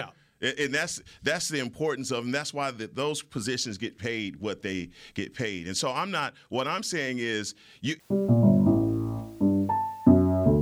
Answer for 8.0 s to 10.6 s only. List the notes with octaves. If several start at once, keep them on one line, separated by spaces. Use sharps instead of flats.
G3
A#2
G1
A1
G2
A5
F#2
D2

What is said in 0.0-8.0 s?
doubt. And and that's that's the importance of, and that's why the, those positions get paid what they get paid. And so I'm not. What I'm saying is, you.